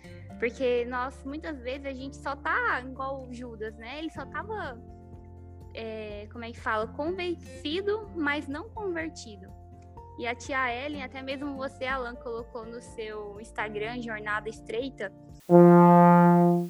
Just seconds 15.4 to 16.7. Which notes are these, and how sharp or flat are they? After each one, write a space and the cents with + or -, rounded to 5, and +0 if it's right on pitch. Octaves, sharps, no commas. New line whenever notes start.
F3 -5